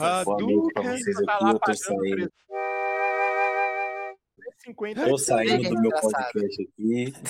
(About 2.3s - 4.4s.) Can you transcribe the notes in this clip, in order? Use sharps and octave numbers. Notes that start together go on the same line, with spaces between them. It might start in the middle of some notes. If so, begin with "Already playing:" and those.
G4 B4 D#5 G5